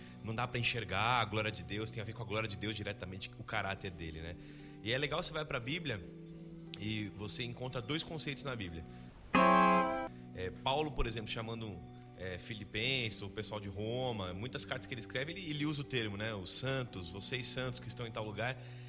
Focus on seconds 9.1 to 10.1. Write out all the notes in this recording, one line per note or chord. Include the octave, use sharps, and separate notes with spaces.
F#3 C4 E4 G#4 C5 C#5 G5